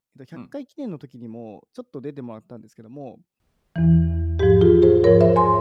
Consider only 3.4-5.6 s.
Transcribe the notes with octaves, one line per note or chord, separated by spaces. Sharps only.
E2 E3
G#2 F3 G4
F4 G#4
G#4 C5
G#2 F3 A#4 C#5
C5 E5
G#5 C6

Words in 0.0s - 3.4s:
と、うん。100回記念の時にもちょっと出てもらったんですけども、